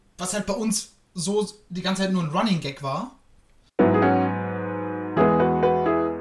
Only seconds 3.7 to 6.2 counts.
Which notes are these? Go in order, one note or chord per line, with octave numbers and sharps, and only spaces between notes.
G#2 F#3 B3 E4
G#4
C#4 F#4
E2 E3 G#3 B3 E4 G#4
F#4 B4
F#4 B4
E4 G#4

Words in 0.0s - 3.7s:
was halt bei uns so die ganze Zeit nur ein Running Gag war.